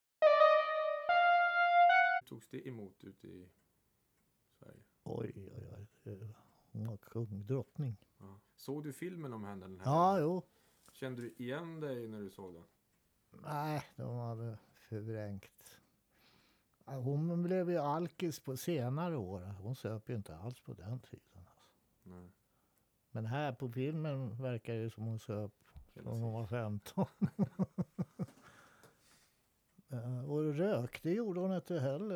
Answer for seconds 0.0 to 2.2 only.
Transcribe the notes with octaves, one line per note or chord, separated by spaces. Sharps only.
D#5
D5
D#5
F5
F#5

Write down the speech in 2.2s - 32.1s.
togs det emot ute i Sverige? Oj, oj, oj. Hon var kung, drottning. Ja. Såg du filmen om henne? Den här? Ja, jo. Kände du igen dig när du såg den? Nej, de hade förvrängt. Hon blev ju alkis på senare år. Hon söp ju inte alls på den tiden. Alltså. Nej. Men här på filmen verkar det som hon söp Hela från hon var 15. Eh, Och rök, det gjorde hon inte heller.